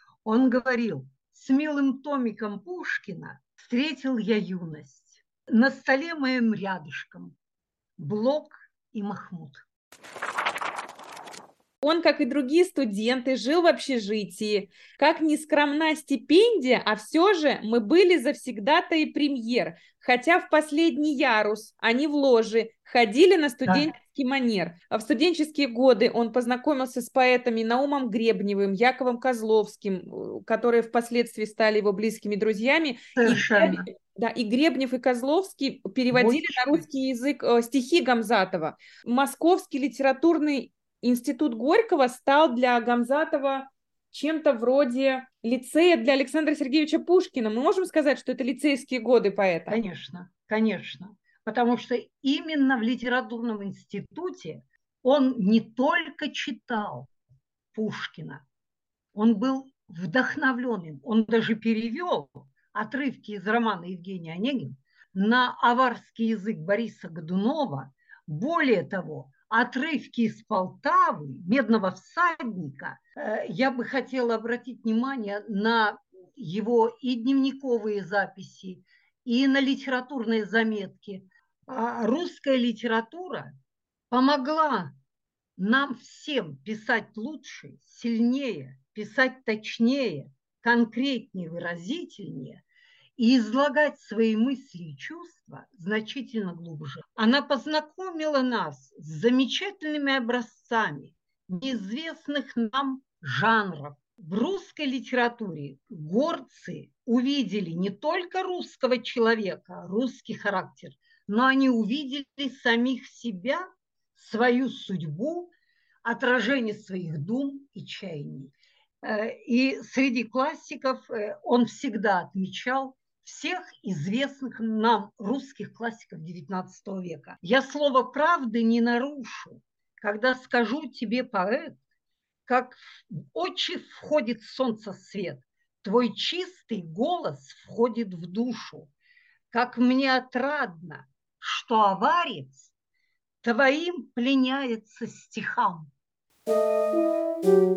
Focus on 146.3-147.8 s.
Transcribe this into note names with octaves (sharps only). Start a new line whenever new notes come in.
A3 D#5
E4
F#3 G4